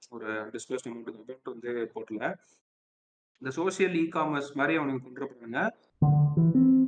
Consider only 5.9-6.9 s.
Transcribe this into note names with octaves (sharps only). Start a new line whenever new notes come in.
D3
E3
C4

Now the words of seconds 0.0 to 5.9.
ஒரு டிஸ்கஸ் அமௌண்ட் வந்து போட்டல இந்த சோசியல் இ காமர்ஸ் மாதிரி அவனுக்கு கொண்டு போறாங்க